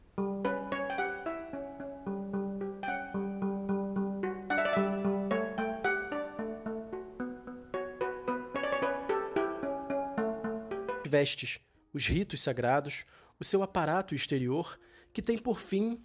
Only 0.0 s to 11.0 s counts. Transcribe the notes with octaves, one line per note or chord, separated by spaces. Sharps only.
G3
C#4 B4
C#4 C#5
G5
G4 F#5
E4 E5
C#4
C#4
G3
G3
G4
G5
C#4 F#5
G3
G3
G3
G3
F#4
D4 F#5
E5
D5
G3 E5
G3
A3 C#5
A3 G5
G4 F#5
D4 D5
A3
A3
F#4
B3
B3
F#4 C#5
F#4 B4
B3 B4
C#4 C#5
D5
C#5
C#4 B4
G4 A4
E4 G4
C#4
C#4
A3
A3
G4
B4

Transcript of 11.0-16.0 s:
vestes, os ritos sagrados, o seu aparato exterior que tem por fim